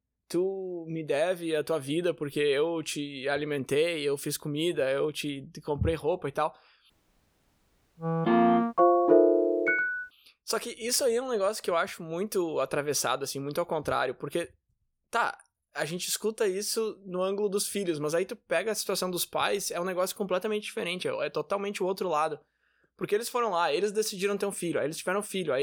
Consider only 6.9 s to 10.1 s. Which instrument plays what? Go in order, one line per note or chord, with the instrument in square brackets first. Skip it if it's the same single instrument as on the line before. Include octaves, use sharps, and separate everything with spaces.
[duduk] E3
[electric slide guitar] F2 F4 [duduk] A#3
[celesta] F4 C5 F5 C#6
D#4 F4 A4 A#4 C5 E5
F#6 C#7
F#6